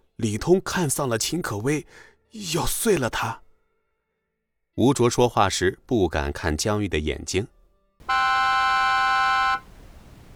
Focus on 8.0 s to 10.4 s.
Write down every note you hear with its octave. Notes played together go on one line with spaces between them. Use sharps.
G5 C6 E6 F#6